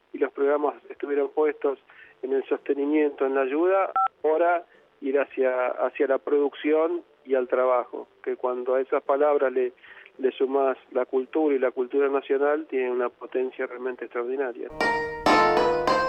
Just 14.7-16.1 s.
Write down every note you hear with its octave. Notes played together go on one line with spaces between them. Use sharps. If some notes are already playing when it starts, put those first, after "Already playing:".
Already playing: D#3
A#4
D#3 G#3 B3 F4 A4
B4
C5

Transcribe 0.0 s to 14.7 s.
y los programas estuvieron puestos en el sostenimiento, en la ayuda, ahora ir hacia, hacia la producción y al trabajo, que cuando a esas palabras le, le sumas la cultura y la cultura nacional, tiene una potencia realmente extraordinaria.